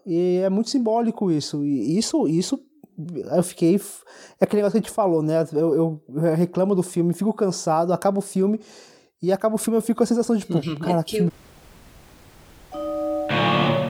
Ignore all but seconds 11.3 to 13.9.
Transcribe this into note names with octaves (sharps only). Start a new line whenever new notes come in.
D#4 D5 F#5
D2 A#2 F#3 C#6
C#5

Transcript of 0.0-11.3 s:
E é muito simbólico isso. E isso, isso eu fiquei. É aquele negócio que a gente falou, né? Eu, eu- eu reclamo do filme, fico cansado, acaba o filme. E acaba o filme, eu fico com a sensação de, pô, cara, que Porque filme